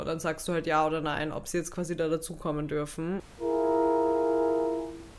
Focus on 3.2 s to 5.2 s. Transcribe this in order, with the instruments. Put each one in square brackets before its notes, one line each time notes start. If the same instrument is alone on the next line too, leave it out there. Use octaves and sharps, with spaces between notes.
[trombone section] E4 F4 G#4 A#4